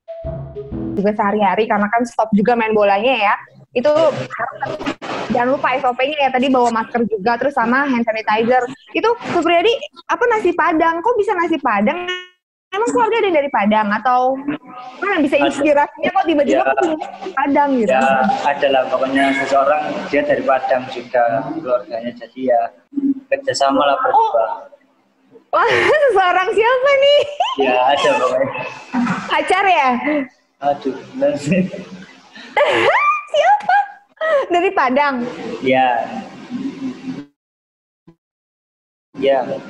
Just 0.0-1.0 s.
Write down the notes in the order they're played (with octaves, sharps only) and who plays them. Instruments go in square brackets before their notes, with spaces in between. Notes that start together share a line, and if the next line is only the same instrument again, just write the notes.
[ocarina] E5
[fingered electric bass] C#2 C#3 E3 [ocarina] E5
[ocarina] G#4
[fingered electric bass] C#2 B2 G#3 B3 [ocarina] E4